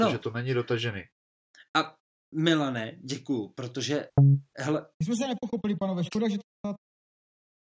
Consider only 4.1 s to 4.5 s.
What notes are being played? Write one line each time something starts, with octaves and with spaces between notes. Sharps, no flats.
C#3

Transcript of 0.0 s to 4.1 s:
Ano. to není dotažený. A Milane, děkuju, protože,